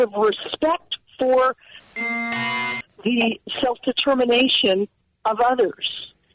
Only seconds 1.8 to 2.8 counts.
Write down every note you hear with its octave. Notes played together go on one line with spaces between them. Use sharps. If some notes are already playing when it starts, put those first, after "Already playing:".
A#3 C7
F#4 B4